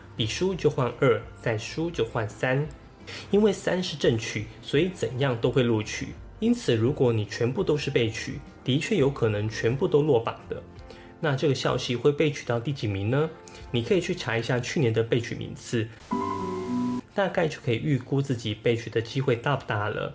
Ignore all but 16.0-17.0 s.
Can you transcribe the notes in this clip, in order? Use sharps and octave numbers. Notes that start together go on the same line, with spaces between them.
G2 B5
C6
B5
F#3
B2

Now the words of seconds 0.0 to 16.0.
比输就换二，再输就换三。因为三是正取，所以怎样都会录取。因此，如果你全部都是被取，的确有可能全部都落榜的。那这个校系会被取到第几名呢？你可以去查一下去年的被取名次，